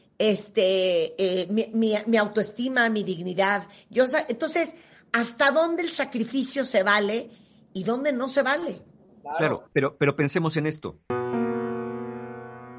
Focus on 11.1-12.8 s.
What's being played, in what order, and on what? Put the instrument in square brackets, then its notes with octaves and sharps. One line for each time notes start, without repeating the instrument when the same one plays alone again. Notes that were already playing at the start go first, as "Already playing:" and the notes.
Already playing: [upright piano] B2 B3
A#3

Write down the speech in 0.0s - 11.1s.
este, eh, mi, mi- mi autoestima, mi dignidad. Yo, entonces, hasta dónde el sacrificio se vale y dónde no se vale. Claro, pero, pero pensemos en esto.